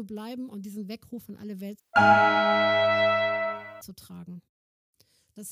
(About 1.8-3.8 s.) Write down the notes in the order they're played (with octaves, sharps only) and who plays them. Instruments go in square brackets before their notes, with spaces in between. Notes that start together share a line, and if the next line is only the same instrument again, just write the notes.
[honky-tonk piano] G#2 G#5 F6 [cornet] E5